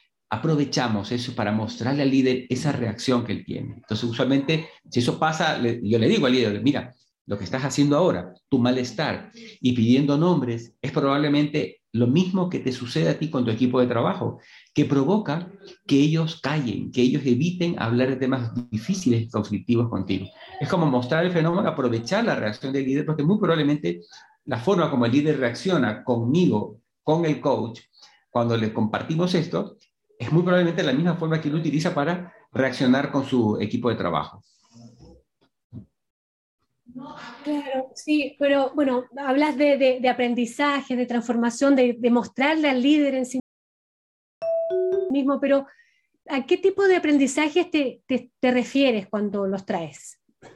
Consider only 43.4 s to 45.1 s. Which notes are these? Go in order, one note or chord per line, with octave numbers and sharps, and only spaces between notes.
E5
F#4
G4